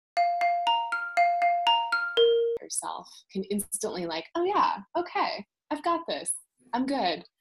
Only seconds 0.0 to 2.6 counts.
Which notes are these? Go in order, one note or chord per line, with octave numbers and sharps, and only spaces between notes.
F5
F5
A#5
F6
F5
F5
A#5
F6
A#4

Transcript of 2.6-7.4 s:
yourself can instantly like, oh yeah, okay, I've got this. I'm good,